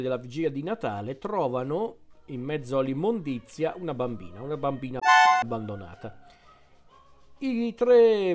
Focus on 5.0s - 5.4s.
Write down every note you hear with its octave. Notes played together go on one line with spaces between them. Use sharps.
F#5 A5 C6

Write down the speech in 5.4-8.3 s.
abbandonata. I tre